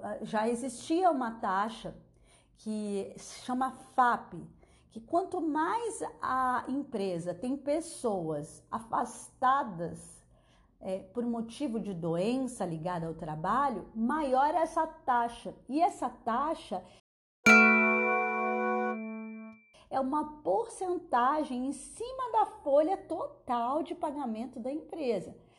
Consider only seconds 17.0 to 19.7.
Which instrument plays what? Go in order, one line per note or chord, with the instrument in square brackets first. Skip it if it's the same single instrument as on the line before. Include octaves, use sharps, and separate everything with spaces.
[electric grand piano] A3 [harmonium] F#4 B4 F#5 [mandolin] E5 F6 [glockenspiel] D7